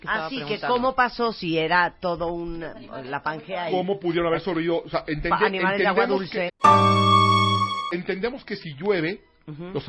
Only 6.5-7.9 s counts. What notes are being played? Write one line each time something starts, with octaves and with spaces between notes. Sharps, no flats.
G#2 G3 A5 C#6 D6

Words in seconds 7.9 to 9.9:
entendemos que si llueve, Los